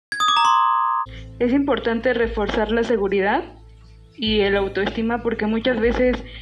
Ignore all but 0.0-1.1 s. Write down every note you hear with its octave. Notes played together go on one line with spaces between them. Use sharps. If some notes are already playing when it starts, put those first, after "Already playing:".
G#6
D#6
D6
A#5
C6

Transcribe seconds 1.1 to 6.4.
es importante reforzar la seguridad y el autoestima porque muchas veces